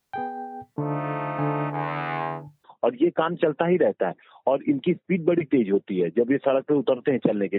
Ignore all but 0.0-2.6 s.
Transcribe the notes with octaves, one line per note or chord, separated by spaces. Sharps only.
B3 G#4 G5
D3 F3 A3 D#4
D3 G#5 A5
E2